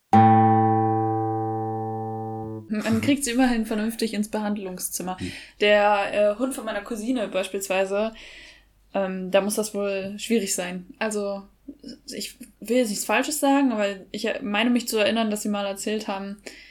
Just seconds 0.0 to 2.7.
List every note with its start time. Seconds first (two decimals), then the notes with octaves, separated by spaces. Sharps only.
0.13 A2 G5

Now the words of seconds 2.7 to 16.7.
Man kriegt sie immerhin vernünftig ins Behandlungszimmer. Hm. Der äh, Hund von meiner Cousine beispielsweise, ähm, da muss das wohl schwierig sein. Also, ich will jetzt nichts Falsches sagen, aber ich meine mich zu erinnern, dass sie mal erzählt haben,